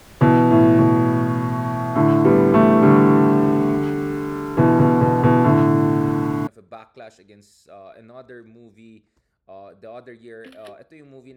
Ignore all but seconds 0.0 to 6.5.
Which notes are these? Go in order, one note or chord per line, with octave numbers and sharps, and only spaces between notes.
B2 E3
A2
B2
A2 D3
G3 B3
E3 A3
D3 G3
B2 E3
B2
B2
B2 E3
A2 D3